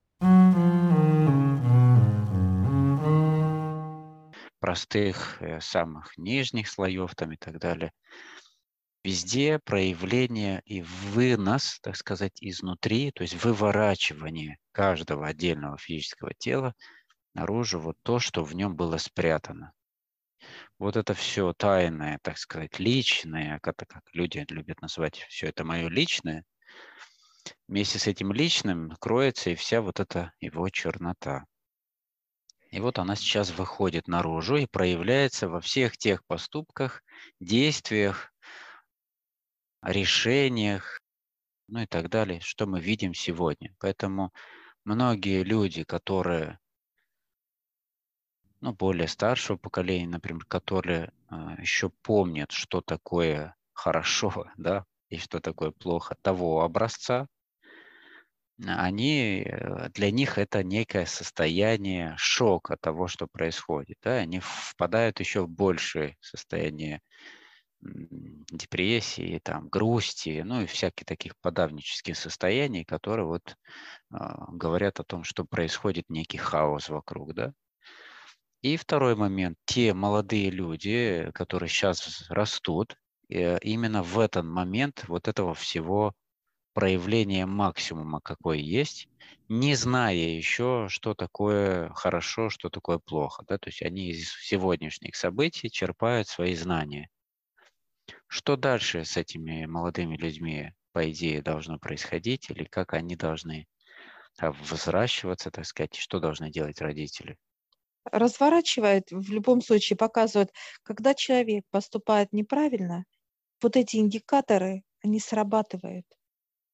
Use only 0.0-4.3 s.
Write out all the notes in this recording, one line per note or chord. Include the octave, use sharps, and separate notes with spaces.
F#3
F3
D#3
C#3
B2
G#2
F#2
C#3
D#3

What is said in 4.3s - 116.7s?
простых, э, самых нижних слоев там и так далее. Везде проявление и вынос, так сказать, изнутри, то есть выворачивание каждого отдельного физического тела наружу вот то, что в нем было спрятано вот это все тайное, так сказать, личное, как, как люди любят называть все это мое личное, вместе с этим личным кроется и вся вот эта его чернота. И вот она сейчас выходит наружу и проявляется во всех тех поступках, действиях, решениях, ну и так далее, что мы видим сегодня. Поэтому многие люди, которые ну, более старшего поколения, например, которые а, еще помнят, что такое хорошо, да, и что такое плохо того образца, они, э, для них это некое состояние шока того, что происходит. Да? Они впадают еще в большее состояние депрессии, там, грусти, ну и всякие таких подавнических состояний, которые вот э, говорят о том, что происходит некий хаос вокруг, да. И второй момент. Те молодые люди, которые сейчас растут, э, именно в этот момент вот этого всего проявления максимума, какой есть, не зная еще, что такое хорошо, что такое плохо. Да? То есть они из сегодняшних событий черпают свои знания. Что дальше с этими молодыми людьми, по идее, должно происходить, или как они должны а, взращиваться, так сказать, что должны делать родители? Разворачивает, в любом случае показывает, когда человек поступает неправильно, вот эти индикаторы, они срабатывают.